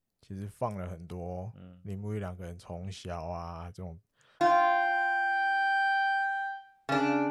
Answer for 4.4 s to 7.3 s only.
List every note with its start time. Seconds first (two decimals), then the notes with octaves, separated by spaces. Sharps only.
4.41 F4 G5
6.89 C#3 D4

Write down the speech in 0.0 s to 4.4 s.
其实放了很多铃木一两个人从小啊这种